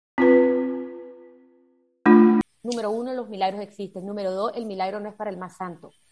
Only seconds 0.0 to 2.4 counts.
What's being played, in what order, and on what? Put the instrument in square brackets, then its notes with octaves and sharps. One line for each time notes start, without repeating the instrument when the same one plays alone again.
[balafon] C4 F4 B4
A3 D4 F4